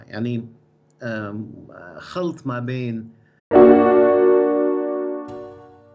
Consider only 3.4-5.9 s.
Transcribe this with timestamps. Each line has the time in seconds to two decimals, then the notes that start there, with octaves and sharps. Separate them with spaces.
3.51 A#3 D4 F#4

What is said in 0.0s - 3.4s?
يعني خلط ما بين